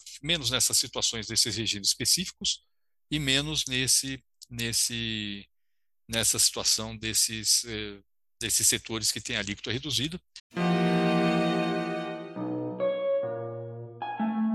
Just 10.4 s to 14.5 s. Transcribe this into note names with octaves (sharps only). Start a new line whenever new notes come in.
E3 F3 A#3 G4 D#5 F#5
B1
C#5
A#2
G#5
A3